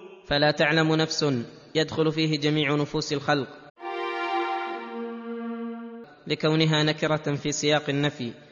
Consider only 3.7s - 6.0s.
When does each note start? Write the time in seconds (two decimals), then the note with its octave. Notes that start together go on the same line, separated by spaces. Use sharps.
3.81 F4 G4 A#4
4.76 A#3